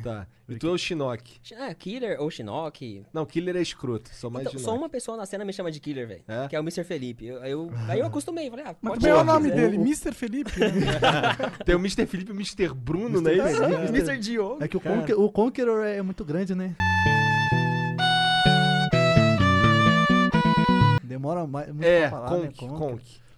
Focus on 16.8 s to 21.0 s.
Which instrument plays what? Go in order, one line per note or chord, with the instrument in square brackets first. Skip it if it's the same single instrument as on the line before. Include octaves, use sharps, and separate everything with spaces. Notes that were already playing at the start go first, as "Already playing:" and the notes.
Already playing: [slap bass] F#2 [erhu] A5
[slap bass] A2 D3
B2 E3
[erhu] F#5
[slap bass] D3 F#3
[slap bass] B2 E3 [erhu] E5
[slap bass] A2 D3
[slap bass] F#2 B2 [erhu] D5
[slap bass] A2 D3
E3 A3
F#3 B3
[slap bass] E3 A3 [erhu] B4
[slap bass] E3 A3
E3 A3
F#3 B3
A2 D3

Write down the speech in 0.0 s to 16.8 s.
Tá. E tu é o Shinnok. Ah, Killer ou Shinnok. Não, Killer é escroto. Sou mais Então, só uma pessoa na cena me chama de Killer, velho. É? Que é o Mr. Felipe. Eu, eu- aí eu acostumei. Falei, ah, Mas pode como é o nome dele? O- Mr. Felipe? né? Tem o Mr. Felipe e o Mr. Bruno, não é Mr. Diogo. É que o, Conquer, o Conqueror é muito grande, né?